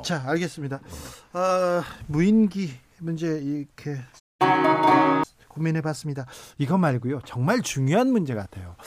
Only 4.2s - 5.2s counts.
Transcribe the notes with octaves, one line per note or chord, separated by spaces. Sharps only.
D#3 F#3 C#4 F#4
D#4
D#4
D#3 F#3 C#4 F#4